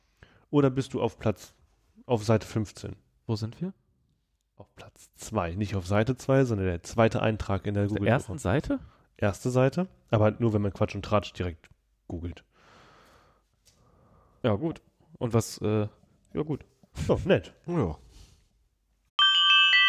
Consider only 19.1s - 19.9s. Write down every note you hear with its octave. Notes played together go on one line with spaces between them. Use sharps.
D6 G6 G7
F#7
E7
B6